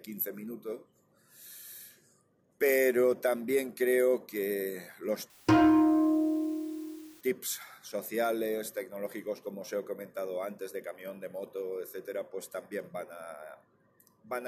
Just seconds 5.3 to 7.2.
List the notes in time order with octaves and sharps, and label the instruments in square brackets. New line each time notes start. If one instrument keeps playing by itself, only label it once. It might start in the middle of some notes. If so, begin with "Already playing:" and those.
[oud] D#4 F4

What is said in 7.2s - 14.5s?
tips sociales, tecnológicos, como os he comentado antes, de camión, de moto, etcétera, pues también van a, van